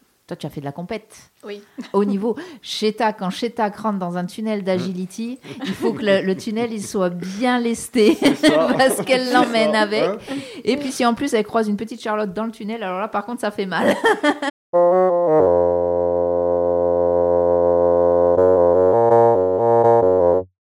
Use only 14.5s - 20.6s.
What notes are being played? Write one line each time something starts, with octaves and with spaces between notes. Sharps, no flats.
F3
F#3
F3
D#3
F#2
F2
F#2
F2
F#2
A#2
A#2
F#2
A#2
A#2
F#2
F2
F#2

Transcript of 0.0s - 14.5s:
toi, tu as fait de la compète. Oui. Au niveau Sheta, quand Sheta rentre dans un tunnel d'agility, il faut que le, tunnel il soit bien lesté parce qu'elle l'emmène avec. Hein. Et puis si en plus elle croise une petite Charlotte dans le tunnel, alors là par contre ça fait mal.